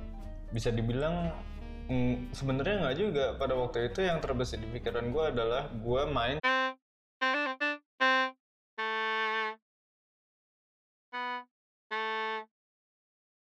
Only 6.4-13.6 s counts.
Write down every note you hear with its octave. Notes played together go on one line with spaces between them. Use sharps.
C4
C4
D4
C4
D4
C4
A3
B3
A3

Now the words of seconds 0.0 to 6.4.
bisa dibilang mm, sebenarnya nggak juga pada waktu itu yang terbesit di pikiran gue adalah gue main